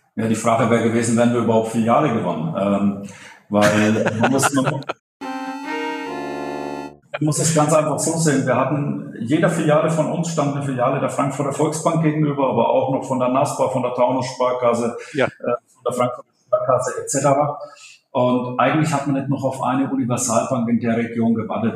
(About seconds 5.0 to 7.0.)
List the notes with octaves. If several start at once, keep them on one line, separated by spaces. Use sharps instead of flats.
C4 C#4 G5 A5
D#4 A#4
D2 F4